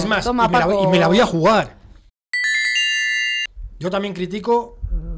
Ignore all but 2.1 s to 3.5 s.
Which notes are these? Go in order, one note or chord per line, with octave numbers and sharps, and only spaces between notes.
B6
A6
C7
B6
F7